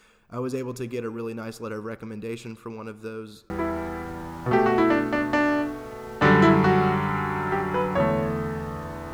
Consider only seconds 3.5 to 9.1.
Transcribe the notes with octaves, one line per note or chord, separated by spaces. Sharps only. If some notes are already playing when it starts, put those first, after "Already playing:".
Already playing: E2 E3 G3
E4
B2
A3 G4
F#4
E4
D4
D4
D4
F#2 D3 G3 D4
E4
F#4
G4
B4
E2 D3 A3 C#5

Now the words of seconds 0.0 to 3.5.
I was able to get a really nice letter of recommendation from one of those